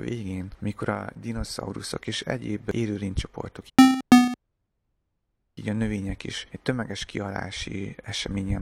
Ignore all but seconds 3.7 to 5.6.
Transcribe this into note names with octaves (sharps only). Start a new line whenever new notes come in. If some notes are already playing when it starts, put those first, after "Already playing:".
C4
B3